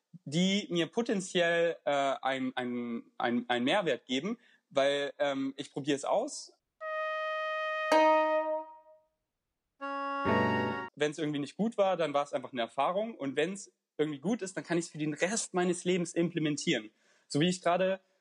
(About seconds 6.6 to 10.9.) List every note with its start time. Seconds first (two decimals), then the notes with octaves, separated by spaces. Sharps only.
6.83 D#5
7.92 D#4
9.81 C#4 C#5
10.26 G2 B2 A3 F#4 A#5